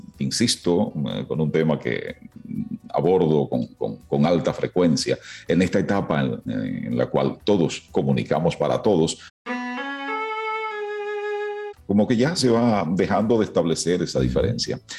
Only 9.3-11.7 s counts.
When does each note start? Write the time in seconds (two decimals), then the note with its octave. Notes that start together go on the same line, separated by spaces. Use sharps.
9.46 B3
9.77 C#4
10.08 A4
10.71 G#4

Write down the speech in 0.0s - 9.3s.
insisto, eh, con un tema que abordo con, con, alta frecuencia, en esta etapa en, la cual todos comunicamos para todos,